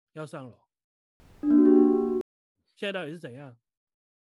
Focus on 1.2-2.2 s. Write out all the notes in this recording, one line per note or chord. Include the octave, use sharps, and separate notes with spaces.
D4
A#3
F#4
G4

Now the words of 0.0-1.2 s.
要上楼，